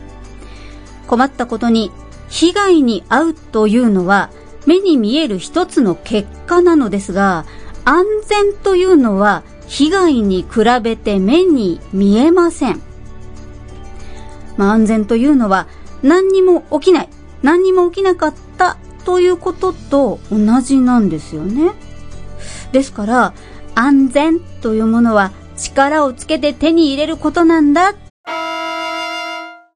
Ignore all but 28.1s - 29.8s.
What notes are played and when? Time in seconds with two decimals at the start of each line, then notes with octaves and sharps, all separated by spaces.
28.27 E4 F5